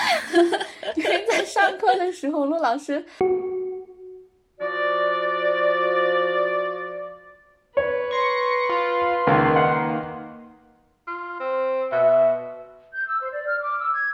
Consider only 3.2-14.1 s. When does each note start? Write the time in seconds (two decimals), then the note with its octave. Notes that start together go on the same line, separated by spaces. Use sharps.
3.21 F#4
4.60 F3 F#4 D5
7.77 B4 C#5
8.11 C6 C#6 A#6 C#7
8.69 F4
9.27 C#2 D#3 A#3
9.56 F#5
11.07 F4
11.40 C4
11.92 B2 E5
12.94 G6
13.07 E6
13.20 C5
13.32 D5
13.46 F6
13.60 D6
13.80 E6
13.93 G#6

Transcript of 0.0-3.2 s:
因为在上课的时候，陆老师